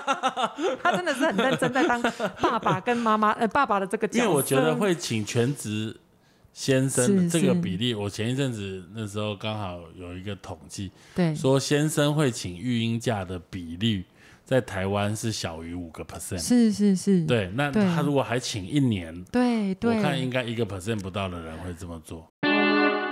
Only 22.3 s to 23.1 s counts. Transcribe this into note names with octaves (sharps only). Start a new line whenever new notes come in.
G#3 D4 F#4